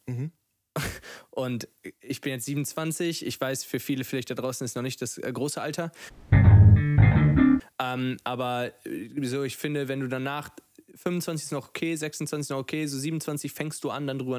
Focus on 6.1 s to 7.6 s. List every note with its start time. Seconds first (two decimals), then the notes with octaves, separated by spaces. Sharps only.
6.32 G1 C3
6.44 G#1 F2 G#2 G#3
6.76 D3
6.97 G#1 B2
7.15 D2 D3 D#3
7.35 D2 C4 D4